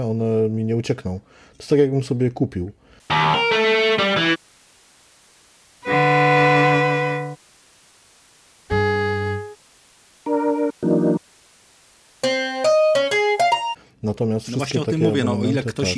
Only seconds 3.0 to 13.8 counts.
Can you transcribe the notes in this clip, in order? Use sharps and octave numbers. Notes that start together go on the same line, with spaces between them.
D#2
A#4
A3
G3
E3
D3 B4
G2 G#4
D4 A#4
E3 F#3 A#3 D4 D#4
C4
D#5
C#4
G#4
F5
A#5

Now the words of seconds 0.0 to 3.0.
One mi nie uciekną. To jest tak, jakbym sobie kupił.